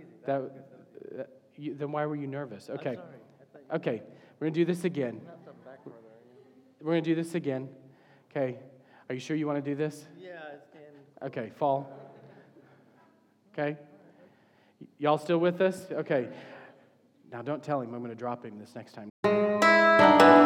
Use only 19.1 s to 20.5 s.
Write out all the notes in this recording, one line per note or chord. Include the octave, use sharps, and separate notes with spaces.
G#3
E4
D4 D#4 F#5
E3 B3